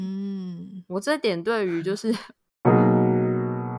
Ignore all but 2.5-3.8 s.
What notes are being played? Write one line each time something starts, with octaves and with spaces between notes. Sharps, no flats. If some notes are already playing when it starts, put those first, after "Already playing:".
B2 F#3 A#3 D#4 G#4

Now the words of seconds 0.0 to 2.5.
嗯，我这点对于就 是。